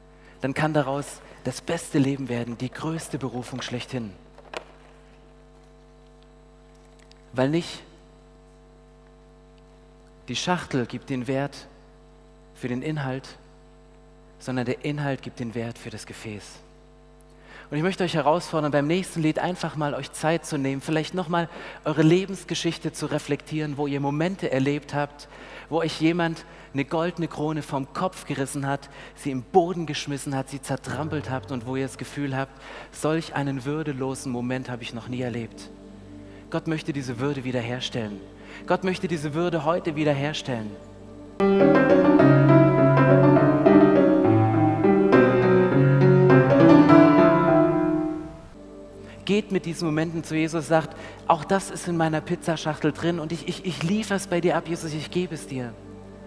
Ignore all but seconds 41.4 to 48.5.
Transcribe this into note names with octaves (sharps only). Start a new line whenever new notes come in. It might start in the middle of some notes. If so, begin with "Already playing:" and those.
Already playing: G3
D#3 C#4
C4
F#3 C#4
D4
C#3 D#4
F#3 E4
C#3
C4
F#3 C#4
D4
D3 D#4
G3 D#4
D4
D#4
F#3 C#4
A2
D#3
G3
B2 C4
F#3
C#3
F#3
C3 C4
C#4
E3
D4
D3 E4
F3
D#3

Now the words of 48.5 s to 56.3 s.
Geht mit diesen Momenten zu Jesus, sagt, auch das ist in meiner Pizzaschachtel drin und ich, ich, ich liefere es bei dir ab, Jesus, ich gebe es dir.